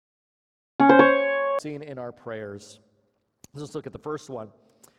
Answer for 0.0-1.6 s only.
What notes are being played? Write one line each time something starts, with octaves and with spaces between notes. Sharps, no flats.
C#4
C5
C#5